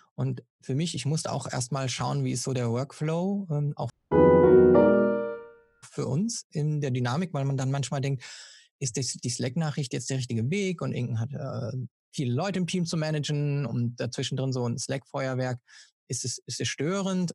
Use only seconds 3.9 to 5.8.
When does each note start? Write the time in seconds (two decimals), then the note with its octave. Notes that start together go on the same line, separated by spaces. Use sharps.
4.11 F2 D#3 F#3 B3 D#4 G#4 B4
4.43 F2 D#3 F#3 B3 D#4 F#4 A#4
4.74 B2 G#3 D#4 A#4 D5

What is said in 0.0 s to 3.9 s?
Und für mich, ich musste auch erstmal schauen, wie ist so der Workflow, ähm, auch